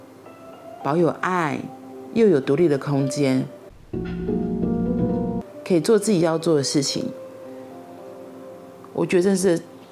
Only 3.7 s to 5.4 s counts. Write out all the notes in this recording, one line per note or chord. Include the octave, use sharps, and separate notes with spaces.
A#1 F#4
F#4
A#2 F#3 G#3 A#3 D#4 G#4
A#1 A#3 A#4
B3 B4
A#2 F#3 A#3 D#4 B4
A#3 A#4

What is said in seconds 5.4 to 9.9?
可以做自己要做的事情。我觉得这是